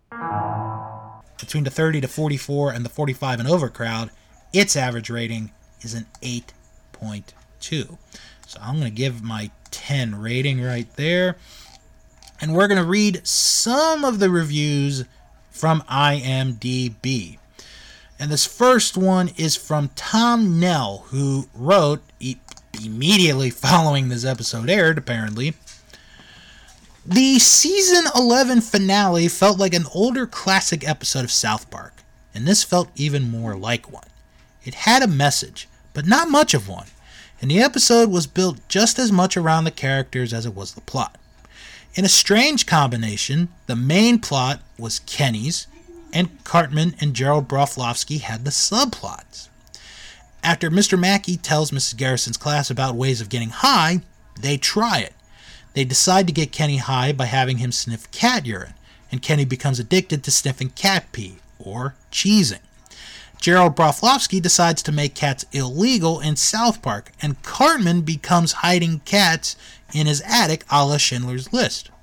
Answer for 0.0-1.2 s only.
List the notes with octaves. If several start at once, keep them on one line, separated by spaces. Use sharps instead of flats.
A#3
E3
G#2
A2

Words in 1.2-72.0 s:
between the 30 to 44 and the 45 and over crowd. Its average rating is an 8.2. So I'm going to give my 10 rating right there. And we're going to read some of the reviews from IMDb. And this first one is from Tom Nell, who wrote e- immediately following this episode aired, apparently. The season 11 finale felt like an older classic episode of South Park, and this felt even more like one. It had a message, but not much of one, and the episode was built just as much around the characters as it was the plot. In a strange combination, the main plot was Kenny's, and Cartman and Gerald Broflovsky had the subplots. After Mr. Mackey tells Mrs. Garrison's class about ways of getting high, they try it. They decide to get Kenny high by having him sniff cat urine, and Kenny becomes addicted to sniffing cat pee, or cheesing. Gerald Broflovsky decides to make cats illegal in South Park, and Cartman becomes hiding cats in his attic a la Schindler's List.